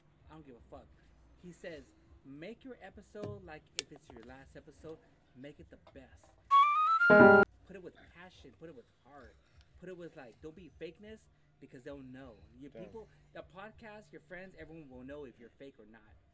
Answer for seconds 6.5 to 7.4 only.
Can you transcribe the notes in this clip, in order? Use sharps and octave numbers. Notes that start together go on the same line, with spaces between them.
C#6
D6
D#6
E6
F6
G#3
G3